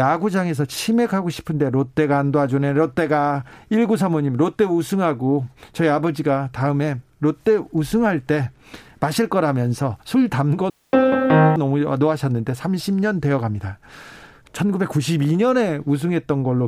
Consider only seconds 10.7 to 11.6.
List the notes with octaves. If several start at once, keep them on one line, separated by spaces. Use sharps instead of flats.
C4
C4
D#3